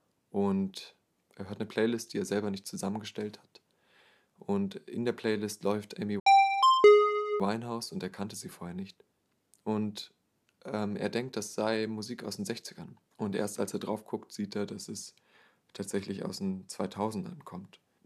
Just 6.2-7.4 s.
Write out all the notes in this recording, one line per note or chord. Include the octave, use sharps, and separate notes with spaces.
G5
C6
G#4